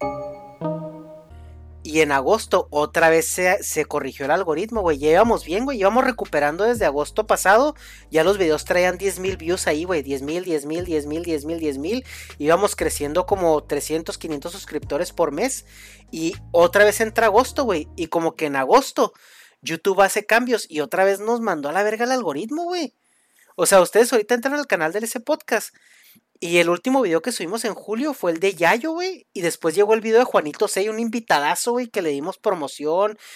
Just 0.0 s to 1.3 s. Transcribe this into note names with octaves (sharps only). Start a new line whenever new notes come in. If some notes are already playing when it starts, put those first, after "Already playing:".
C2 C#3 G#4 D5 C#7
E3 D#4